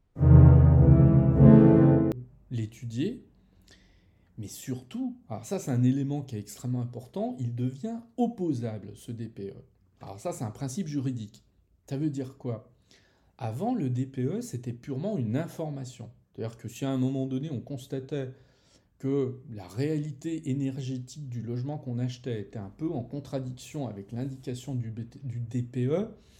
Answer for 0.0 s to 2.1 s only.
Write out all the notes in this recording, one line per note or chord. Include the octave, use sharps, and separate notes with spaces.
E2 C3 D#3
C#2 C3 E3
F2 C#3 E3 A3 C4